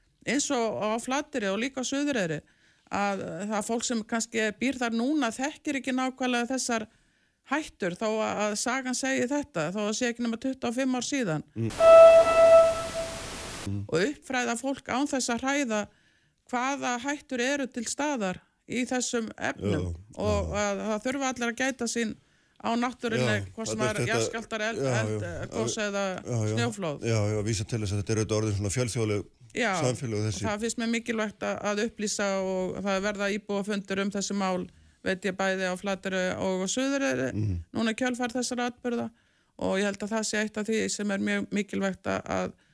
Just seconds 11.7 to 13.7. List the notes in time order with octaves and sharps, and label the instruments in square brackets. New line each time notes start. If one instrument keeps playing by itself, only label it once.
[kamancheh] E5
E5